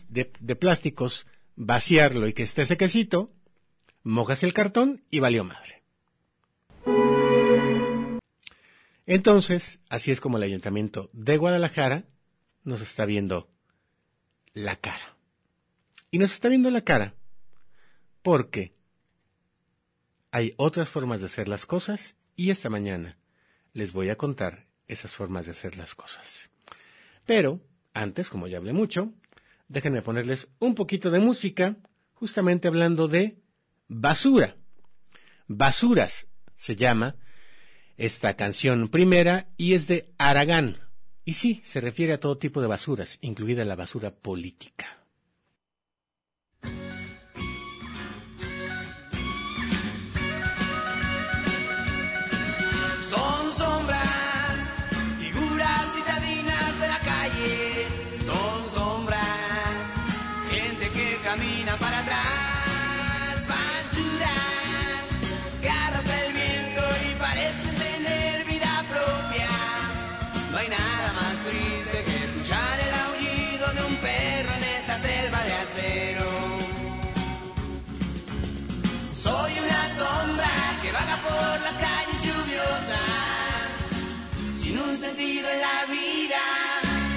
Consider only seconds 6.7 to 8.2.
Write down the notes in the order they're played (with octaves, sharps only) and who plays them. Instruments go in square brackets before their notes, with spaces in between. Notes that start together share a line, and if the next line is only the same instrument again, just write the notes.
[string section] C#3 A#3 [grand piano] B3 G#4 [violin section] B4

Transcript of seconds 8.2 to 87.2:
Entonces, así es como el ayuntamiento de Guadalajara nos está viendo la cara. Y nos está viendo la cara porque hay otras formas de hacer las cosas y esta mañana les voy a contar esas formas de hacer las cosas. Pero, antes, como ya hablé mucho, déjenme ponerles un poquito de música, justamente hablando de basura. Basuras se llama esta canción primera y es de Aragán. Y sí, se refiere a todo tipo de basuras, incluida la basura política. Sentido en la vida,